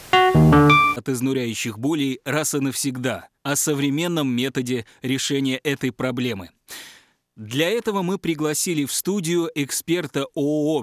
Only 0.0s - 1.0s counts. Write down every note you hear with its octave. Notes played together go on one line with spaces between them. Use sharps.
F#4
D#2
D3
D6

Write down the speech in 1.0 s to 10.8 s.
от изнуряющих болей раз и навсегда, о современном методе решения этой проблемы. Для этого мы пригласили в студию эксперта ООО